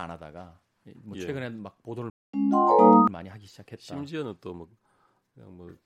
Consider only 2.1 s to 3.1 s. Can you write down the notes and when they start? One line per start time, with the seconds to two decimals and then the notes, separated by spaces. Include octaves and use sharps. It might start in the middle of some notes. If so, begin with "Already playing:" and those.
2.33 G#3 C#4
2.51 F4 D#5 F#5 G5 C6
2.67 A4 B4 C#5 G#5 A#5
2.79 G3 A#3 D#4 F5 A#5 D#6
2.93 A3 D#6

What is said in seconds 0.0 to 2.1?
안 하다가 뭐 예. 최근에 예. 막 보도를